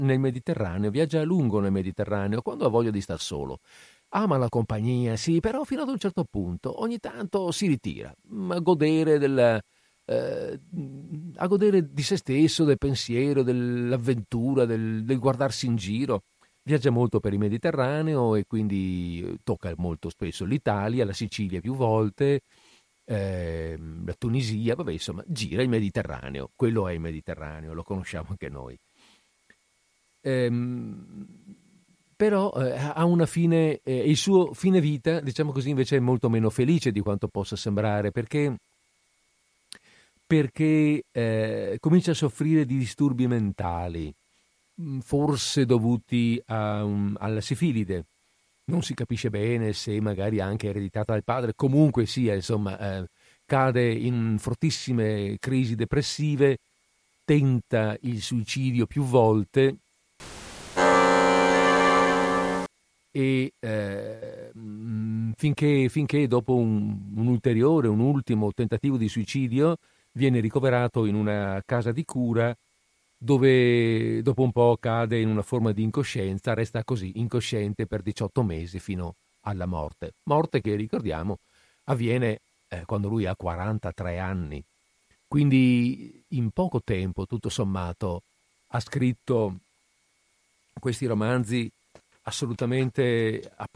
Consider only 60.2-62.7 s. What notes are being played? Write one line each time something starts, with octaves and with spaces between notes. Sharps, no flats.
F#2 C3 C4 D5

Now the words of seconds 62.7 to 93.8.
e eh, finché, finché, dopo un, un, ulteriore, un ultimo tentativo di suicidio viene ricoverato in una casa di cura dove dopo un po' cade in una forma di incoscienza, resta così incosciente per 18 mesi fino a alla morte. Morte che, ricordiamo, avviene eh, quando lui ha 43 anni. Quindi in poco tempo, tutto sommato, ha scritto questi romanzi assolutamente